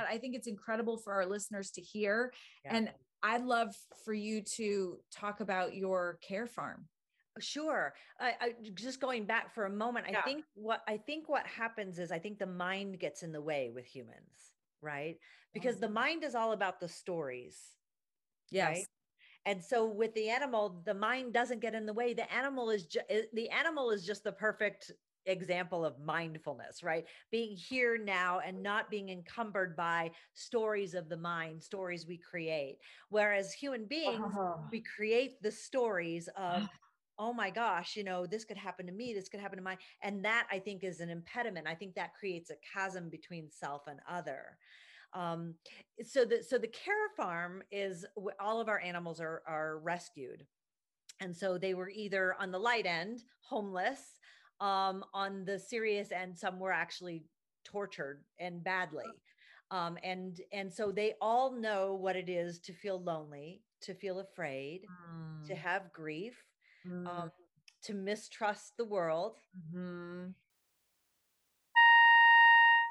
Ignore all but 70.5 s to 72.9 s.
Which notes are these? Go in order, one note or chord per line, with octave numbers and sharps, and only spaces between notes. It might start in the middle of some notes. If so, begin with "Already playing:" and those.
A#5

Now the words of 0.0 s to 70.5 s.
I think it's incredible for our listeners to hear. Yeah. and i'd love for you to talk about your care farm Sure. I, I, just going back for a moment. Yeah. I think what I think what happens is I think the mind gets in the way with humans, right? Because mm-hmm. the mind is all about the stories. Yes. Right? And so with the animal, the mind doesn't get in the way. The animal is just the animal is just the perfect example of mindfulness, right? Being here now and not being encumbered by stories of the mind, stories we create. Whereas human beings, uh-huh. we create the stories of oh my gosh, you know, this could happen to me, this could happen to my, and that I think is an impediment. I think that creates a chasm between self and other. Um, so the so the care farm is all of our animals are are rescued, and so they were either on the light end, homeless, um, on the serious end, some were actually tortured and badly. Um, and and so they all know what it is to feel lonely, to feel afraid, mm. to have grief, mm. um, to mistrust the world. Mm-hmm.